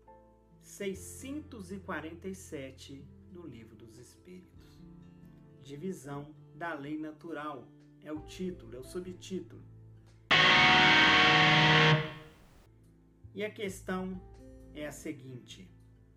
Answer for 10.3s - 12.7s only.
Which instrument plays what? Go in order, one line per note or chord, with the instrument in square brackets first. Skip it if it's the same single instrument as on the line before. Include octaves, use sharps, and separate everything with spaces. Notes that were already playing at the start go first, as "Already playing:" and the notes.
[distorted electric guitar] D#3 F#4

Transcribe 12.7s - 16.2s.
E a questão é a seguinte: